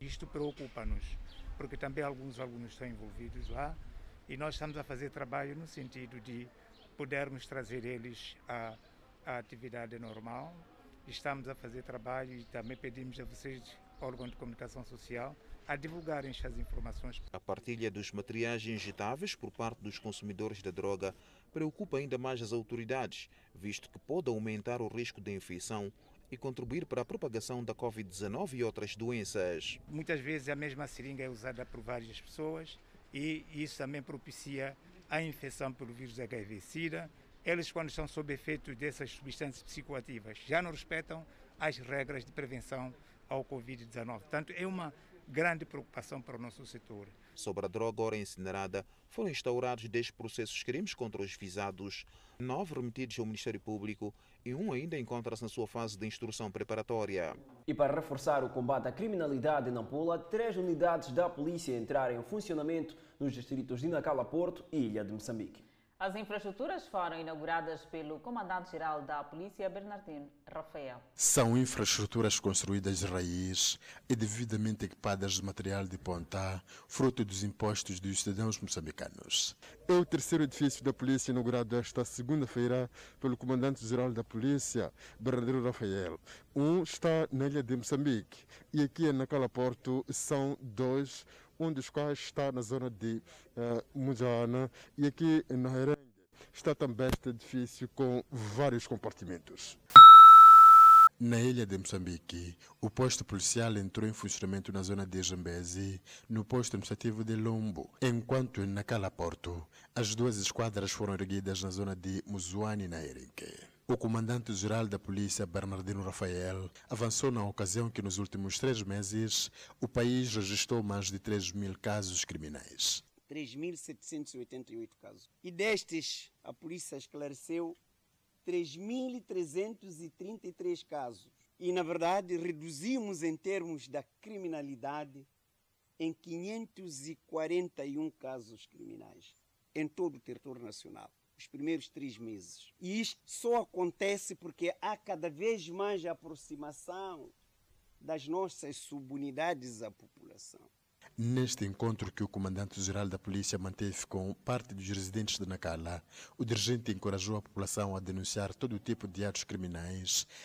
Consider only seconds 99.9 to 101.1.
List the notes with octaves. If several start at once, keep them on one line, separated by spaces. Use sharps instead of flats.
E6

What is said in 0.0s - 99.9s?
Isto preocupa-nos, porque também alguns alunos estão envolvidos lá e nós estamos a fazer trabalho no sentido de podermos trazer eles à, à atividade normal. Estamos a fazer trabalho e também pedimos a vocês, órgão de comunicação social, a divulgarem estas informações. A partilha dos materiais injetáveis por parte dos consumidores da droga preocupa ainda mais as autoridades, visto que pode aumentar o risco de infecção e contribuir para a propagação da Covid-19 e outras doenças. Muitas vezes a mesma seringa é usada por várias pessoas e isso também propicia a infecção pelo vírus HIV-Sida. Eles, quando estão sob efeito dessas substâncias psicoativas, já não respeitam as regras de prevenção ao Covid-19. Portanto, é uma grande preocupação para o nosso setor. Sobre a droga ora incinerada, foram instaurados 10 processos crimes contra os visados, 9 remetidos ao Ministério Público e um ainda encontra-se na sua fase de instrução preparatória. E para reforçar o combate à criminalidade em Nampula, três unidades da polícia entraram em funcionamento nos distritos de Nacala Porto e Ilha de Moçambique. As infraestruturas foram inauguradas pelo Comandante-Geral da Polícia, Bernardino Rafael. São infraestruturas construídas de raiz e devidamente equipadas de material de ponta, fruto dos impostos dos cidadãos moçambicanos. É o terceiro edifício da polícia inaugurado esta segunda-feira pelo Comandante-Geral da Polícia, Bernardino Rafael. Um está na ilha de Moçambique e aqui em Nacala Porto são dois um dos quais está na zona de uh, Mujana e aqui na Herengue está também este edifício com vários compartimentos.